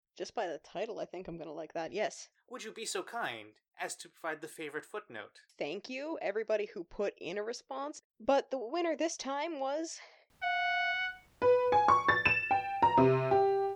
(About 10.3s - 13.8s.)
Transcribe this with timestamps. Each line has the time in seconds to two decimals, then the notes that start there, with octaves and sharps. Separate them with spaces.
10.43 F5 F#5
11.42 B4
11.72 G#5
11.88 C#6
12.09 A6
12.26 E7
12.51 G5
12.82 A#5
12.98 C3
13.31 G4